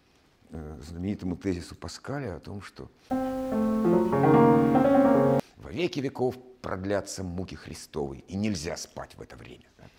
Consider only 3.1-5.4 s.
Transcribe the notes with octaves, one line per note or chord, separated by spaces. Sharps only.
C4
A3
F3
F#3
C#3
D#3
A#3
C4
C#4
C4
A#3
C#3